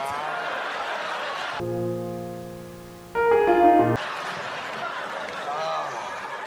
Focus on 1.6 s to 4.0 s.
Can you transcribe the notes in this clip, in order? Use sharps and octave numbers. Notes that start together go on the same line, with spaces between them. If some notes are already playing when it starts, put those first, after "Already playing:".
Already playing: A#2 F3 G#4
A#4
G#4
F4
D#4
A#2